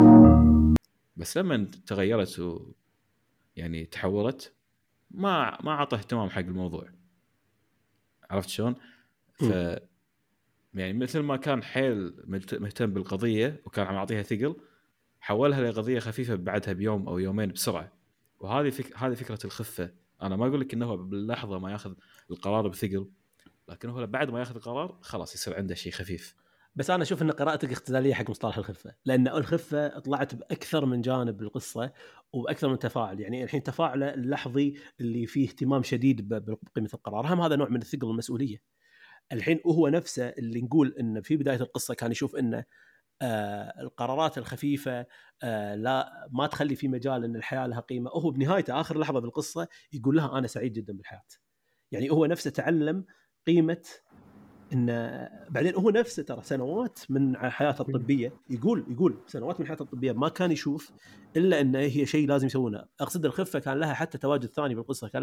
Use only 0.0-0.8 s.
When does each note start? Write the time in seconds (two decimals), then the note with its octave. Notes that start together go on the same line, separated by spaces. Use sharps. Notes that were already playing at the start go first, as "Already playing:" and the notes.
Already playing: A#2 F#3 A#3 D#4
0.24 D#2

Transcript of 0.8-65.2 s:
بس لما تغيرت و يعني تحولت ما ما أعطى اهتمام حق الموضوع. عرفت شلون؟ ف يعني مثل ما كان حيل مهتم بالقضية وكان عم يعطيها ثقل حولها لقضية خفيفة بعدها بيوم أو يومين بسرعة. وهذه فك... هذه فكرة الخفة. أنا ما أقول لك انه باللحظة ما ياخذ القرار بثقل لكن هو بعد ما ياخذ القرار خلاص يصير عنده شيء خفيف. بس أنا أشوف إن قراءتك اختزاليه حق مصطلح الخفة لأن الخفة طلعت بأكثر من جانب بالقصة وبأكثر من تفاعل يعني الحين تفاعله اللحظي اللي فيه اهتمام شديد بقيمة القرار هم هذا نوع من الثقل والمسؤولية. الحين هو نفسه اللي نقول انه في بداية القصة كان يشوف انه آه القرارات الخفيفة آه لا ما تخلي في مجال إن الحياة لها قيمة. وهو بنهايته آخر لحظة بالقصة يقول لها أنا سعيد جدا بالحياة. يعني هو نفسه تعلم قيمة إن بعدين هو نفسه ترى سنوات من حياته الطبية يقول يقول سنوات من حياته الطبية ما كان يشوف إلا إن هي شيء لازم يسوونه، أقصد الخفة كان لها حتى تواجد ثاني بالقصة، كان